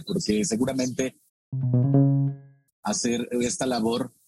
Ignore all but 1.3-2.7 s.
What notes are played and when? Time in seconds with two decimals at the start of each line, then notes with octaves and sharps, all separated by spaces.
1.53 C3
1.63 B2
1.74 B2
1.84 C#3
1.94 C#3